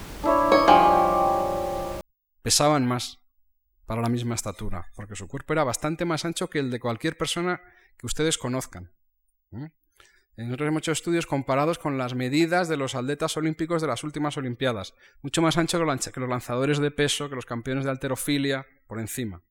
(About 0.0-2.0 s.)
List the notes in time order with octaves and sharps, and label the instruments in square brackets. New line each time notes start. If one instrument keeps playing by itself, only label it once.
[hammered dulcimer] D4 E4 C#5
[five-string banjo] C#5 [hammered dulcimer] D#5
[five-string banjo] F3 [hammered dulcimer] G3 G4 [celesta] G#5